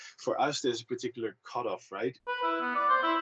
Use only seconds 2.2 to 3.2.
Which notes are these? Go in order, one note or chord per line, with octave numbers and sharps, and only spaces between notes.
B4
E4
B3
D5
C5
E4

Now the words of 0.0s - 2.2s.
For us, there's a particular cutoff, right?